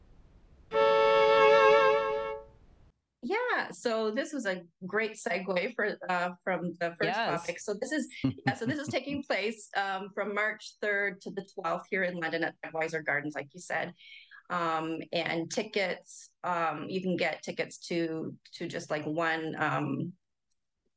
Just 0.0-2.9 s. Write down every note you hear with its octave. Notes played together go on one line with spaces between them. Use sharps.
A4 C#5